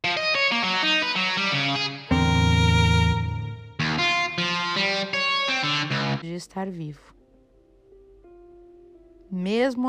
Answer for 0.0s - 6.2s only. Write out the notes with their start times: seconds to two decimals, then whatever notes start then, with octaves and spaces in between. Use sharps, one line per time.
0.04 F3
0.17 D#5
0.35 C#5
0.52 A#3
0.64 F#3
0.83 D#4
1.02 B4
1.15 F#3
1.37 G3
1.52 C#3
1.75 G#4
2.11 E2 A2 D3 C4 A#4
3.80 D#2
3.98 F4
4.38 F3
4.76 G3
5.13 C#5
5.49 C4
5.64 D3
5.91 C#2